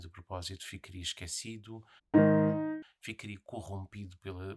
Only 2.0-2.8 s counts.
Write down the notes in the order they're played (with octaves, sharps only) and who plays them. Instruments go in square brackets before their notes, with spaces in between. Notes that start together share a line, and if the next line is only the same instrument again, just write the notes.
[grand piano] G#2 D#3 D#4